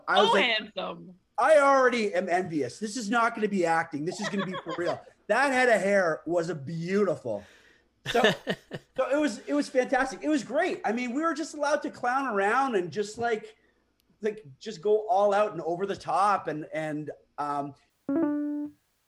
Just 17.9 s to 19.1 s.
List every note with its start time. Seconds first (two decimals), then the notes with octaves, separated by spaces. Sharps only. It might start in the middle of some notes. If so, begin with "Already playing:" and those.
18.09 C#4
18.16 E4
18.22 D4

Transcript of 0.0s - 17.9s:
I was so like, handsome. I already am envious. This is not going to be acting. This is going to be for real. That head of hair was a beautiful. So, so it was it was fantastic. It was great. I mean, we were just allowed to clown around and just like like just go all out and over the top and and um